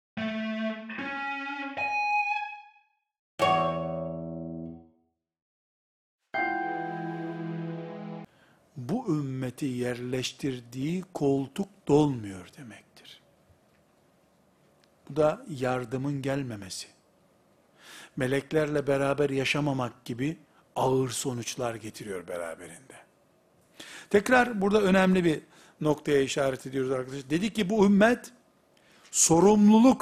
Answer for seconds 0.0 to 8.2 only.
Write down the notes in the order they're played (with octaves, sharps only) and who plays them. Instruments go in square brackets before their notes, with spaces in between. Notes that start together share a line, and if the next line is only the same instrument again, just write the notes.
[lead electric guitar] A3
C#4
G#5
[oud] E2 C#5
[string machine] E3 G#3 [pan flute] E4 [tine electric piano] F4 G6 [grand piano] F#5 G5 C7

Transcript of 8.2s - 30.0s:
bu ümmeti yerleştirdiği koltuk dolmuyor demektir. Bu da yardımın gelmemesi. Meleklerle beraber yaşamamak gibi ağır sonuçlar getiriyor beraberinde. Tekrar burada önemli bir noktaya işaret ediyoruz arkadaşlar. Dedi ki bu ümmet sorumluluk